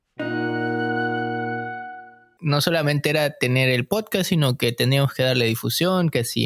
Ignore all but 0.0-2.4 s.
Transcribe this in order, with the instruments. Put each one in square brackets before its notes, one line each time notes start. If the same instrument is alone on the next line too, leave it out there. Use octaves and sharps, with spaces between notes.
[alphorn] A#2 [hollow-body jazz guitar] D#4 [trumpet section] F#5 [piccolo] F#6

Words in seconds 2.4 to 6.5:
no solamente era tener el podcast, sino que teníamos que darle difusión, que sí